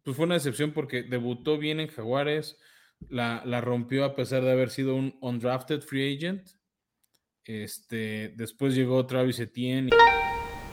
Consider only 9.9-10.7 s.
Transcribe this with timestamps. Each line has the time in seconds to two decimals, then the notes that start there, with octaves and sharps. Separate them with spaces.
9.92 A#4
9.99 A#5
10.07 G5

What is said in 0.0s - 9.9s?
pues fue una decepción porque debutó bien en Jaguares, la, la rompió a pesar de haber sido un undrafted free agent este, después llegó Travis Etienne